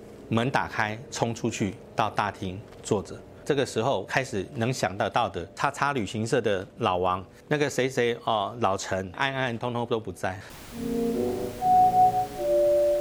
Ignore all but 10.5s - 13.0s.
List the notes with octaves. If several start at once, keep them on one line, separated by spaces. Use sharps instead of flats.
F2 C#3 A#3
G2 B2
A#1 C#3 F#5
F4 D5